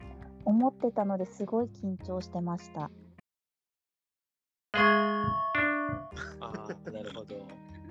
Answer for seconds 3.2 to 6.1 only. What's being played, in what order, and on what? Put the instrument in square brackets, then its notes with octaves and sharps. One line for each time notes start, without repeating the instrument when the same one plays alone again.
[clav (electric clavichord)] G#3 G#4 [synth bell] E5 F5 C#6
[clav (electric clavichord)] D4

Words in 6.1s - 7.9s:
ああ、なるほど。